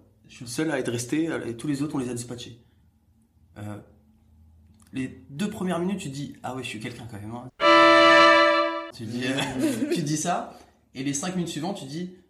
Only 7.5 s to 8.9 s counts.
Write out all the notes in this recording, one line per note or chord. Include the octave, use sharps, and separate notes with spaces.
E4 D5